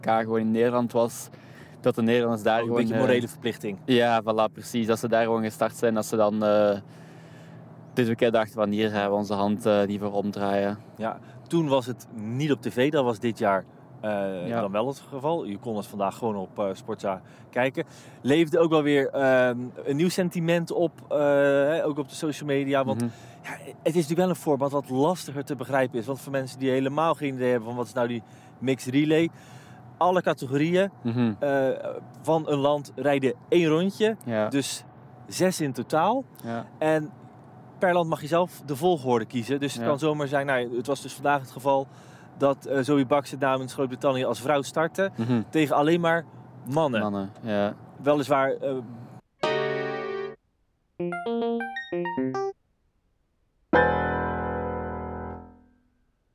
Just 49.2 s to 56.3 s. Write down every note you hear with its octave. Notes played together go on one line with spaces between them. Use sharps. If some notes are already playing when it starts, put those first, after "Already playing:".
C#3 A3 D#4 F#4 G4 C#5 D#5
F3
F5
A#3
A#3
G5
A#6
F3
A#5
C3
G4
E1 B4 C5 G#5 G6 A6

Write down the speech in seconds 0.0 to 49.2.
gewoon in Nederland was, dat de Nederlanders daar Ook een gewoon... beetje eh, morele verplichting. Ja, voilà, precies. Dat ze daar gewoon gestart zijn, dat ze dan eh dit weekend dachten van hier gaan we onze hand eh niet voor omdraaien. Ja, toen was het niet op tv, dat was dit jaar eh, Ja. dan wel het geval. Je kon het vandaag gewoon op eh Sportza kijken. Leefde ook wel weer ehm, een nieuw sentiment op, eh, ook op de social media. Want Mhm. ja, het is natuurlijk wel een format wat lastiger te begrijpen is. Want voor mensen die helemaal geen idee hebben van wat is nou die mixed relay. Alle categorieën Mhm. van een land rijden één rondje. Ja. Dus zes in totaal. ja. En per land mag je zelf de volgorde kiezen. Dus het kan zomaar zijn, nou, het was dus vandaag het geval dat eh Zoe Bakse namens Groot-Brittannië als vrouw startte Mhm. tegen alleen maar mannen. Mannen, ja. Weliswaar eh, eh,